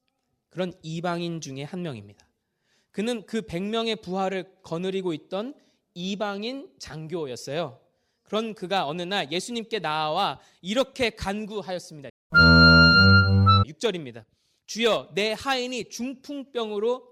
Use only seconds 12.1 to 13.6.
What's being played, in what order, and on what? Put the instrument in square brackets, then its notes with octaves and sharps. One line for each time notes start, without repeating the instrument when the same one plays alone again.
[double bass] E2 [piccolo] F6
[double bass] G2
G2
[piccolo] E6